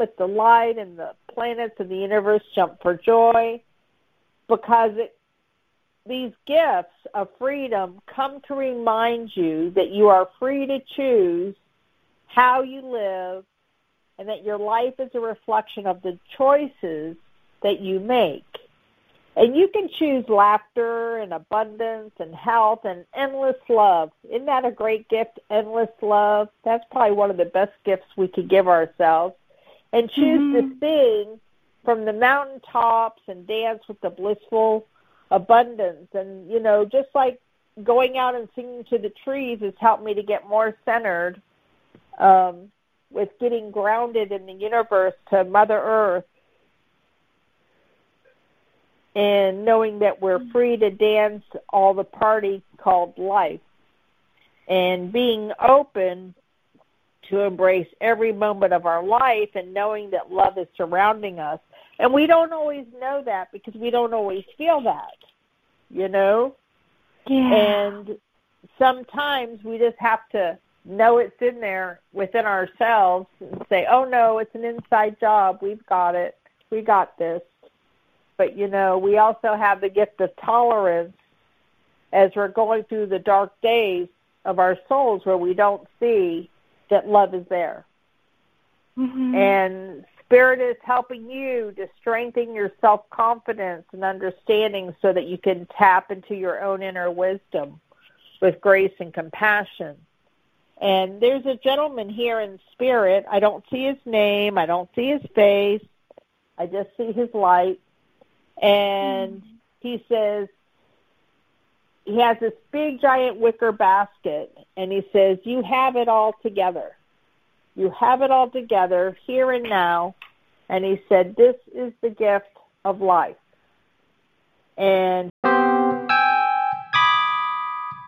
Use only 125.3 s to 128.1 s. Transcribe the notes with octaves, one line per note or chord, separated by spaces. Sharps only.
B3 C4 G4 C5
G5 G#5 E6
B5 D6 D#6 G#6